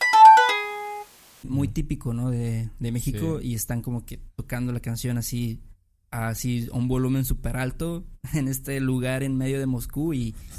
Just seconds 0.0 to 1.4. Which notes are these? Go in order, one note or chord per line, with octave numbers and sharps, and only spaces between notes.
B5
A4
G5
B4
G#4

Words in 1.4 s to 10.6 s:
Mm. muy típico, ¿no? De, de México, Sí. y están como que tocando la canción así, así, a un volumen súper alto, en este lugar en medio de Moscú, y